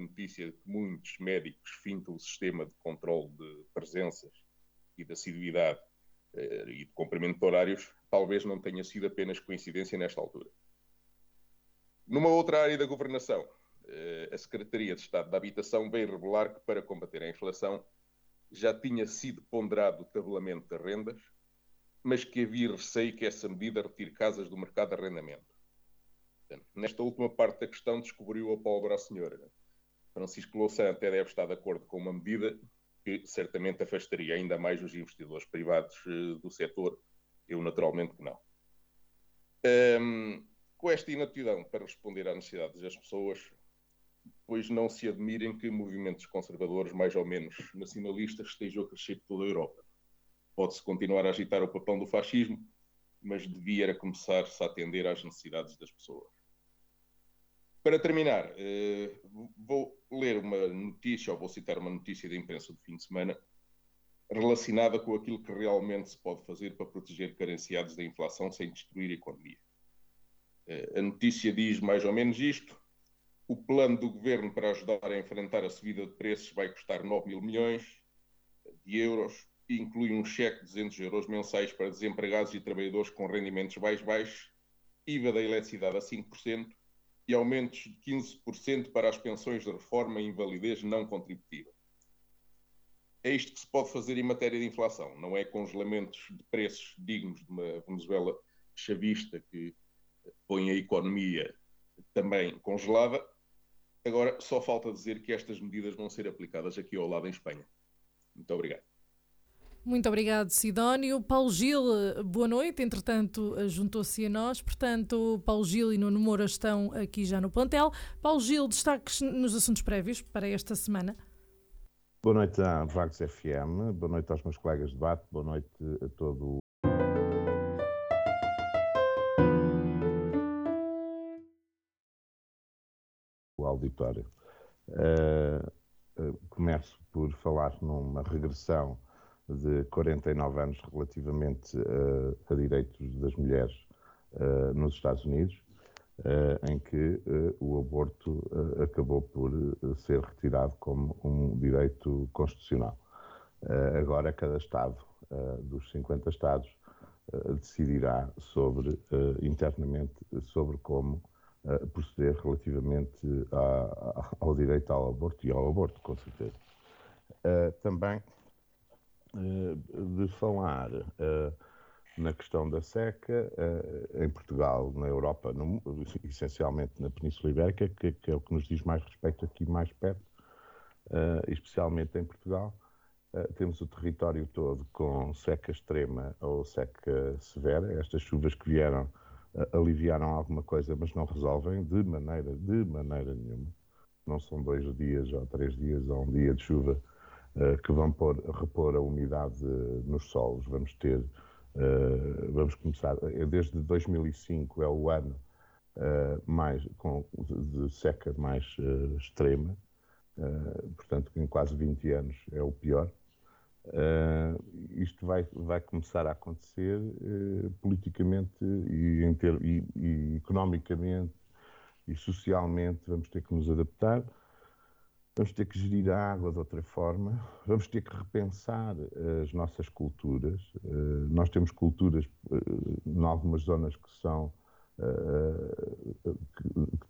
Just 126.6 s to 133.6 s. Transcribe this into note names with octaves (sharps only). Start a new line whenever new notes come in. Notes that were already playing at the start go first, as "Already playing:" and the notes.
F2 D3 F3 B3 C5
B4
A4
A4
B4
D5
E5
F5
F5
F5
E5
C5
C5
E2 D3 F3 B3 B4
A4
D4
E4